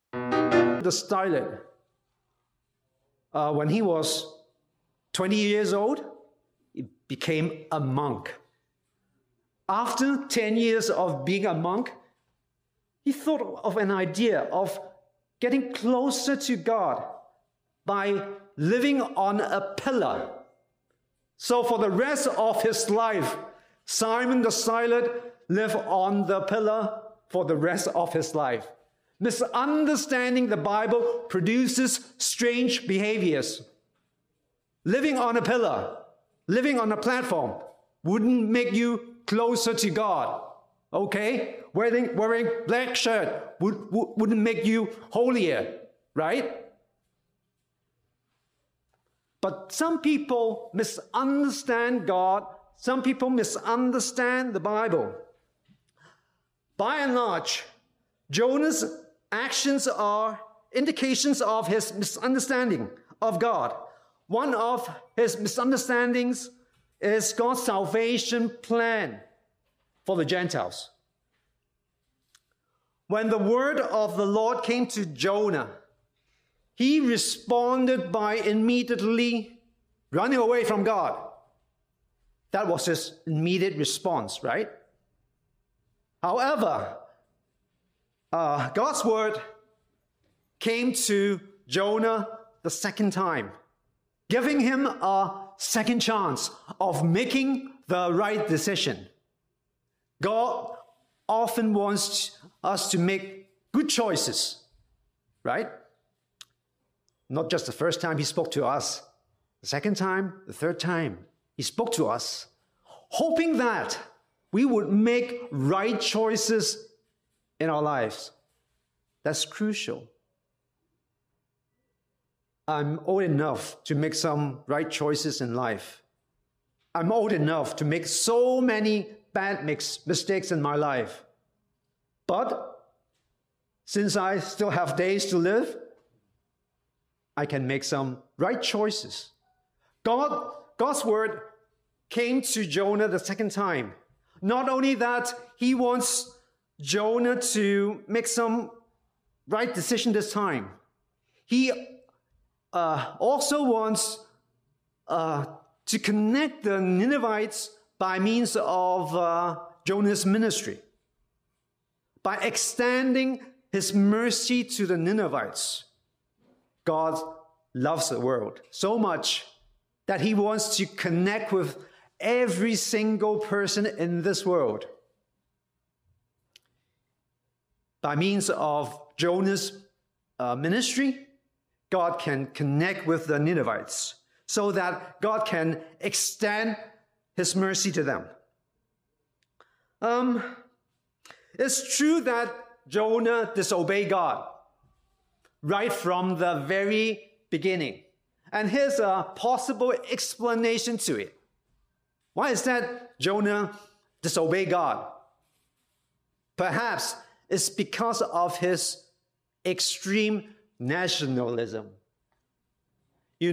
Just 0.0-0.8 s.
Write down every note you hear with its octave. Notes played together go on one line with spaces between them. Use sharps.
B2
B2 D#4 G4
B2 D4 F4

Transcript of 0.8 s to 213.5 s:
the Stylite. Uh, when he was 20 years old, he became a monk. After 10 years of being a monk, he thought of an idea of getting closer to God by living on a pillar. So for the rest of his life, Simon the Stylite lived on the pillar for the rest of his life. Misunderstanding the Bible produces strange behaviors. Living on a pillar, living on a platform wouldn't make you closer to God. Okay? Wearing, wearing black shirt would, wouldn't make you holier, right? But some people misunderstand God. Some people misunderstand the Bible. By and large, Jonah's actions are indications of his misunderstanding of God. One of his misunderstandings is God's salvation plan for the Gentiles. When the word of the Lord came to Jonah, he responded by immediately running away from God. That was his immediate response, right? However, uh, God's word came to Jonah the second time, giving him a second chance of making the right decision. God often wants us to make good choices, right? Not just the first time he spoke to us, the second time, the third time, he spoke to us, hoping that we would make right choices in our lives. That's crucial. I'm old enough to make some right choices in life. I'm old enough to make so many bad mix, mistakes in my life. But since I still have days to live, I can make some right choices. God, God's word came to Jonah the second time not only that, he wants Jonah to make some right decision this time. He uh, also wants uh, to connect the Ninevites by means of uh, Jonah's ministry, by extending his mercy to the Ninevites. God loves the world so much that he wants to connect with every single person in this world. By means of Jonah's uh, ministry, God can connect with the Ninevites so that God can extend his mercy to them. Um, it's true that Jonah disobeyed God right from the very beginning. And here's a possible explanation to it. Why is that Jonah disobeyed God? Perhaps it's because of his extreme nationalism. You